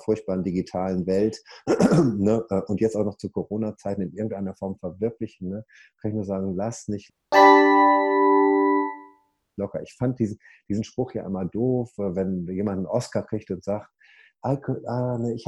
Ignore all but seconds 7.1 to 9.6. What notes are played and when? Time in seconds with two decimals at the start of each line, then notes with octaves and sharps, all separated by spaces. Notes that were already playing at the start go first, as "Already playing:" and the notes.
7.32 D4 G4 A5 B5 B6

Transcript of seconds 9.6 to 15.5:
locker. Ich fand diesen, diesen Spruch ja immer doof, wenn jemand einen Oscar kriegt und sagt, ich